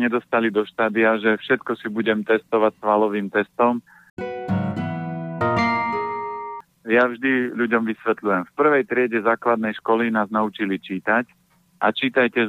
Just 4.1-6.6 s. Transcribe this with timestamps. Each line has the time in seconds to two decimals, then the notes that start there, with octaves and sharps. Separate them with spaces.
4.18 F#4 B4
4.48 G#2 C#3 F#3
4.76 E3 B3 E4
5.41 A#2 F4 A#4 D#5
5.56 A#3 E4 F5 A#5 D6 C7
5.92 G#4